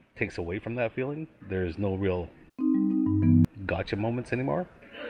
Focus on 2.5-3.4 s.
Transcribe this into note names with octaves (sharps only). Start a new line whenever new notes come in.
C4 D#4
G3
C4 D#4
G2
E3 G3 B3